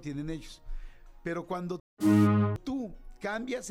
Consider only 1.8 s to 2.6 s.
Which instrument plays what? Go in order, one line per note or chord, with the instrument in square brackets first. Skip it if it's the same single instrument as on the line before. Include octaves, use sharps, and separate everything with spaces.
[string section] G#2 G#3 [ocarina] D#4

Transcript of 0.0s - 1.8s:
tienen ellos. Pero cuando